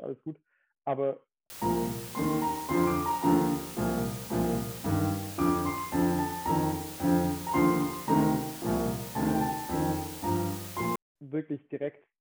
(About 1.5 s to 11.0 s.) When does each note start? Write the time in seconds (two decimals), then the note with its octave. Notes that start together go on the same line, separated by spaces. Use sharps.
1.62 C2 A#2 F3 A#5
2.15 D#2 D#3 C6
2.42 A#5
2.69 F2 D3 F3 C6
2.87 D6
3.06 A#5
3.23 D#2 D3 F3 A#5
3.77 C2 A#2 F3
4.30 C2 A#2 F3
4.84 G2 D#3
5.38 F2 D3 F3 D6
5.65 C6
5.92 F2 D3 F3 A5
6.19 A5
6.46 F2 D#3 A#5
7.00 F2 D3 F3
7.47 A#5
7.54 D#2 D3 F3 C6
7.80 C6
8.07 D2 C3 D#3 A#5
8.62 C2 A#2 F3
9.15 D2 C3 D#3 A5
9.28 G5
9.41 A5
9.69 F2 D#3
10.22 G2 F3 A#5
10.77 A#2 F3 C6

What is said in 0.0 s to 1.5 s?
alles gut. Aber